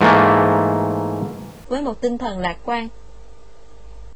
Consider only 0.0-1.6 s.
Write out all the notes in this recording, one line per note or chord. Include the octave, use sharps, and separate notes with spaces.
G#2 E3 A3 A#3